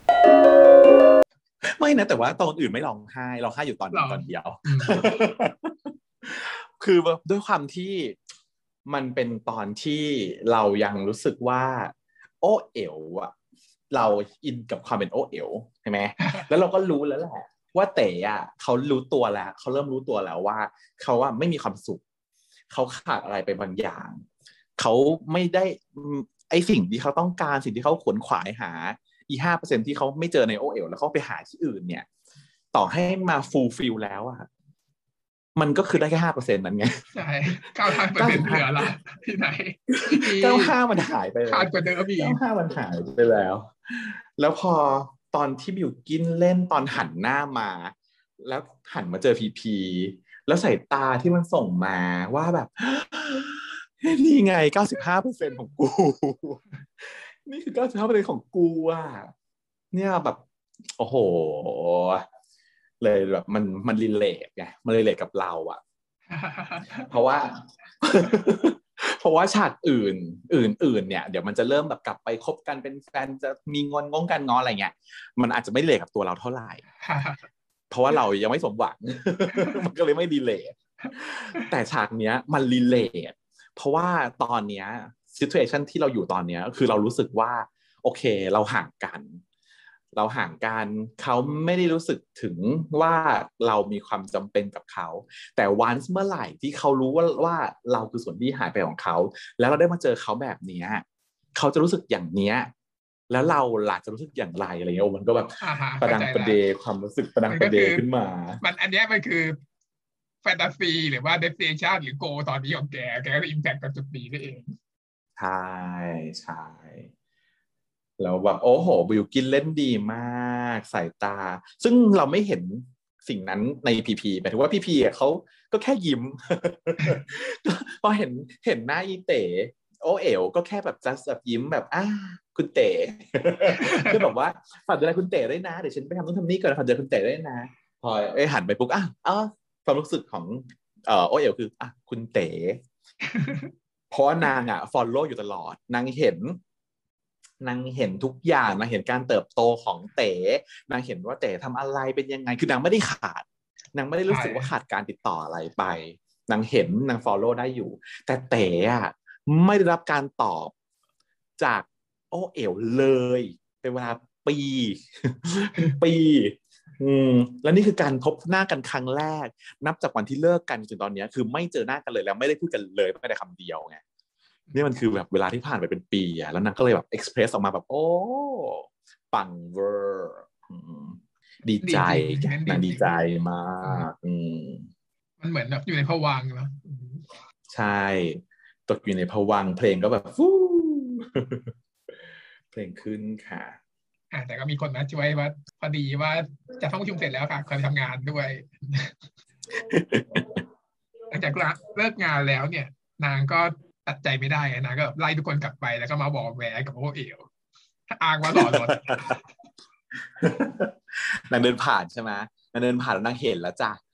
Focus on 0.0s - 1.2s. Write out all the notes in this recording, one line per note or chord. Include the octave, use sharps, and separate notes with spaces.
F5
C#4 F4 G#4 D#5
C#5
C5
C#4 F4 G#4 C5
D#5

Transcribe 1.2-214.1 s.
ไม่นะแต่ว่าตอนอื่นไม่ร้องไห้ร้องไห้อยู่ตอนนี้ตอนเดียวคือด้วยความที่มันเป็นตอนที่เรายังรู้สึกว่าโอเอ๋วอะเราอินกับความเป็นโอเอ๋วใช่ไหมแล้วเราก็รู้แล้วแหละว่าเต๋อะเขารู้ตัวแล้วเขาเริ่มรู้ตัวแล้วว่าเขาว่าไม่มีความสุขเขาขาดอะไรไปบางอย่างเขาไม่ได้ไอสิ่งที่เขาต้องการสิ่งที่เขาขวนขวายหาอีห้าเปอร์เซ็นที่เขาไม่เจอในโอเอ๋วแล้วเขาไปหาที่อื่นเนี่ย ต่อให้มา fulfill แล้วอะ มันก็คือได้แค่ห้าเปอร์เซ็นต์นั้นไง ใช่เก้าห้าเปอร์เซ็นต์เหลือละที่ไหนเก้าห้ามันหายไปขาดกว่าเดิมอีกเก้าห้ามันหายไปแล้วแล้วพอตอนที่บิวกิ้นเล่นตอนหันหน้ามาแล้วหันมาเจอพีพีแล้วสายตาที่มันส่งมาว่าแบบนี่ไงเก้าสิบห้าเปอร์เซ็นต์ของกูนี่คือเก้าสิบห้าเปอร์เซ็นต์ของกูอะเนี่ยแบบโอ้โห เลยแบบมันมัน relate ไงมัน relate กับเราอะ เพราะว่าเพราะว่าฉากอื่นอื่นอื่นเนี่ย เดี๋ยวมันจะเริ่มแบบกลับไปคบกันเป็นแฟนจะมีงอนงงกันงอนอะไรเงี้ย มันอาจจะไม่ relate กับตัวเราเท่าไหร่ เพราะว่าเรายังไม่สมหวัง มันก็เลยไม่ relate แต่ฉากเนี้ย มัน relate เพราะว่าตอนเนี้ยซิทูเอชันที่เราอยู่ตอนเนี้ย คือเรารู้สึกว่าโอเค เราห่างกันเราห่างกันเขาไม่ได้รู้สึกถึงว่าเรามีความจำเป็นกับเขาแต่วันเมื่อไหร่ที่เขารู้ว่าว่าเราคือส่วนที่หายไปของเขาแล้วเราได้มาเจอเขาแบบนี้เขาจะรู้สึกอย่างเนี้ยแล้วเราหลักจะรู้สึกอย่างไรอะไรเงี้ยมันก็แบบประดังประเดความรู้สึกประดังประเดขึ้นมามันอันนี้มันคือ แฟนตาซีหรือว่า destination หรือ goal ตอนนี้ของแก แกก็ impact กับจุดนี้นี่เอง ใช่ใช่แล้วแบบโอ้โหบิวกิ้นเล่นดีมากสายตาซึ่งเราไม่เห็นสิ่งนั้นในพีพีหมายถึงว่าพีพีเขาก็แค่ยิ้มพอเห็นเห็นหน้าอีเต๋โอเอ๋วก็แค่แบบจะแบบยิ้มแบบอ้าคุณเต๋คือแบบว่าฝากดูแลคุณเต๋ได้นะเดี๋ยวฉันไปทำนู่นทำนี่ก่อนฝากดูแลคุณเต๋ได้นะพอไอหันไปปุ๊บอะอ๋อความรู้สึกของเออโอเอ๋วคืออะคุณเต๋ เพราะนางอะ follow อยู่ตลอด นางเห็น นางเห็นทุกอย่างนางเห็นการเติบโตของเต๋นางเห็นว่าเต๋ทำอะไรเป็นยังไง คือนางไม่ได้ขาดนางไม่ได้รู้สึกว่าขาดการติดต่ออะไรไป นางเห็นนาง follow ได้อยู่ แต่เต๋อะไม่ได้รับการตอบจากโอเอ๋วเลยเป็นเวลาปีปีอืมแล้วนี่คือการพบหน้ากันครั้งแรกนับจากวันที่เลิกกันจนตอนนี้คือไม่เจอหน้ากันเลยแล้วไม่ได้พูดกันเลยไม่ได้คำเดียวไงนี่มันคือแบบเวลาที่ผ่านไปเป็นปีอะแล้วนางก็เลยแบบเอ็กซ์เพรสออกมาแบบ โอ้ปังเวอร์อืมดีใจดีจริงๆนางดีใจมากอืมมันเหมือนแบบอยู่ในภวังค์เนาะอืมใช่ตกอยู่ในภวังค์เพลงก็แบบฟู้เพลงขึ้นค่ะอะแต่ก็มีคนมาช่วยว่าพอดีว่าจะเข้าประชุมเสร็จแล้วค่ะเคยไปทำงานด้วยหลังจากเลิกงานแล้วเนี่ยนางก็ตัดใจไม่ได้นางก็ไล่ทุกคนกลับไปแล้วก็มาบอกแหวกับพวกเอวอ้างว่าหลอดรถนางเดินผ่านใช่ไหมนางเดินผ่านแล้วนางเห็นแล้วจ้ะ